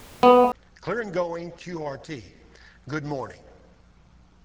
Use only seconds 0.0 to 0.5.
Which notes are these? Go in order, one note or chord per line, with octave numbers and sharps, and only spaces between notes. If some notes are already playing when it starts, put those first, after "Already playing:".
B3